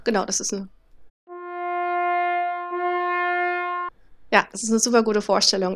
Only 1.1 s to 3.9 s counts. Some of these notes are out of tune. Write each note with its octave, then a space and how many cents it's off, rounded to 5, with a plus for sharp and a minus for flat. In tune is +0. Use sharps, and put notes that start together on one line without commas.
F4 +15
F4 +25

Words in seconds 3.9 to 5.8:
ja, das ist eine super gute Vorstellung.